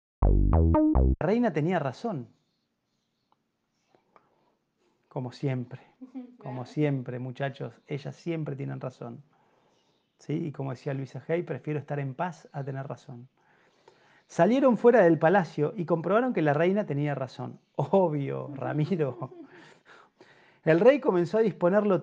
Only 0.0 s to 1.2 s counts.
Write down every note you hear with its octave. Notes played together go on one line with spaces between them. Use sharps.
G1
E2
D#4
C2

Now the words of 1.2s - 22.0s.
reina tenía razón. Como siempre, como siempre, muchachos, ellas siempre tienen razón. ¿Sí? Y como decía Luisa Hay, prefiero estar en paz a tener razón. Salieron fuera del palacio y comprobaron que la reina tenía razón. Obvio, Ramiro. El rey comenzó a disponerlo